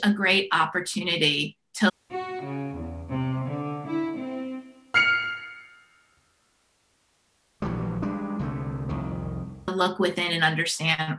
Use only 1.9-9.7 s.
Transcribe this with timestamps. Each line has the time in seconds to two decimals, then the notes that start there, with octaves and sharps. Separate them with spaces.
2.11 F#4
2.43 C#3
2.76 E2
3.10 C3
3.45 D3
3.88 E4
4.16 C4
4.94 F6 C7 C#7 F7
7.62 A#1 E3 F#3 G3
8.02 G3 G#3 D4
8.39 C2 D3 G3 A3
8.89 C2 F2 D#3